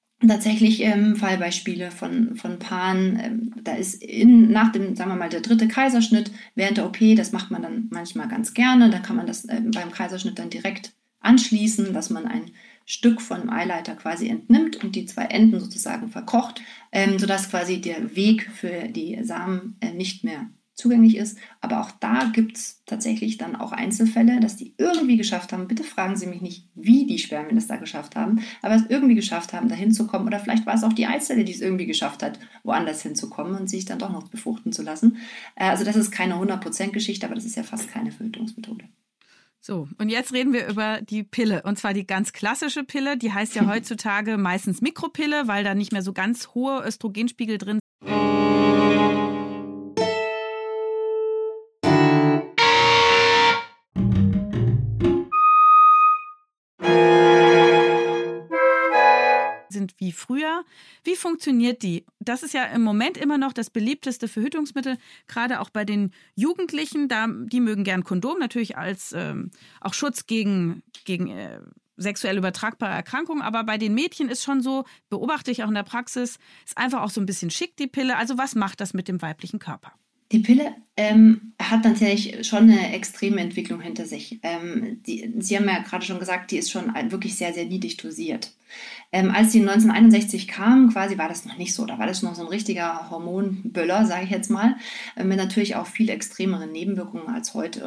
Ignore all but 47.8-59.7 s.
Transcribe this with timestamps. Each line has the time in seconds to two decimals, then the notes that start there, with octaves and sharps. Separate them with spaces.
48.05 G2 C#3 G#3
49.97 A4 E5
51.83 D3 D#3 E4 F#4
52.59 A#4 C#5
53.96 D#1 A#1
54.12 G2 D#3
54.33 G#3
54.53 A#1 C3
54.67 A1
55.00 C#4 F4
55.33 D#6
56.81 E3 F3 A#3 G#5
58.51 E4 C5
58.91 A2 B3 B4 C5 D5 G#5